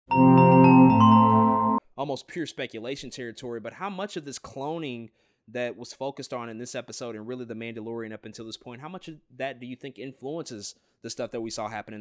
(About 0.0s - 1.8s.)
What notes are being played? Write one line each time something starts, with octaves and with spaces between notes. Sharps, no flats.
C3 F3 C4 A#5
A#5
A#5
A5
A2 A3 C4 A#5
C6
A#5
C6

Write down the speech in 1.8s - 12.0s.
almost pure speculation territory. But how much of this cloning that was focused on in this episode and really the Mandalorian up until this point, how much of that do you think influences the stuff that we saw happen in